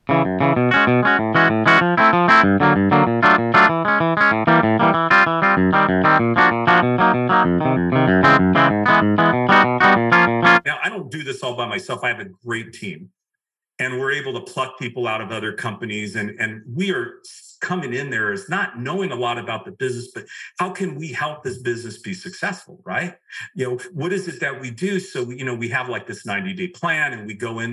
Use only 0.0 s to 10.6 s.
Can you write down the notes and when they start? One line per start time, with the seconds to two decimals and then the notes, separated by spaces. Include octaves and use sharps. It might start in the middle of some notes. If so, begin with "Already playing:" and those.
0.09 C#3 E3
0.25 F#2
0.40 C#3 E3
0.56 B2
0.71 G#3 C#4 F#4
0.87 B2
1.03 G#3 C#4 F#4
1.19 A2
1.35 E3 G#3 C#4 F#4
1.50 A2
1.66 E3 G#3 C#4 F#4
1.81 F3
1.97 A3 C4 E4
2.13 F3
2.28 A3 C4 E4
2.43 G2
2.60 D3 F#3 A#3
2.76 G2
2.91 D3 F#3 A#3
3.07 A#2
3.23 F#3 A3 D4 F4
3.38 A#2
3.54 F#3 A3 D4 F4
3.69 E3
3.85 G#3 C#4
4.00 E3
4.17 G#3 C#4
4.31 A2
4.47 E3 G3 A#3
4.63 A2
4.80 E3 G3 A#3
4.94 E3
5.10 G3 C4 F4
5.26 E3
5.42 G3 C4 F4
5.57 F#2
5.73 D#3 G3 C4
5.89 F#2
6.04 D#3 G3 C4
6.19 A#2
6.36 F3 A#3 D4 F#4
6.51 A#2
6.67 F3 A#3 D4 F#4
6.83 B2
6.98 F#3 A#3 D#4
7.14 B2
7.29 F#3 A#3 D#4
7.45 F2
7.60 C3 D#3
7.76 F2
7.92 C3 D#3
8.08 F#2
8.23 C#3 E3 G#3 C4
8.39 F#2
8.55 C#3 E3 G#3 C4
8.70 G#2
8.86 E3 G#3 B3
9.02 G#2
9.18 E3 G#3 B3
9.33 B2
9.49 G3 B3 D#4 F#4
9.64 B2
9.80 G3 B3 D#4 F#4
9.96 A#2
10.12 F3 A#3 C#4 F4
10.27 A#2
10.43 F3 A#3 C#4 F4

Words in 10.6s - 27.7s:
Now i don't do this all by myself. I have a great team and we're able to pluck people out of other companies and and we are coming in there is not knowing a lot about the business, but how can we help this business be successful, right? You know, what is it that we do? So, we, you know, we have like this 90 day plan and we go in